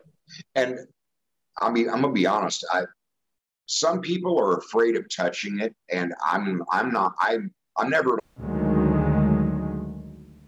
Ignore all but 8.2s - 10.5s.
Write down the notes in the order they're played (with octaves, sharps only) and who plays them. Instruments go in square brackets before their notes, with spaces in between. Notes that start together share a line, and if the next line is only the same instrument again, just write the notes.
[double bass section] D2 D#3 F#3 G#3